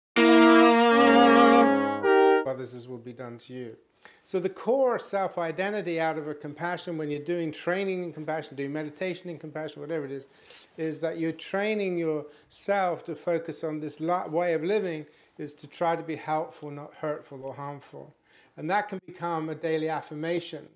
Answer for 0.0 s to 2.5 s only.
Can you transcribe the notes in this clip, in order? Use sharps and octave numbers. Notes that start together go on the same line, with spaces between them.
A#3 E4
G#2 C#4
D#4 G4 A#4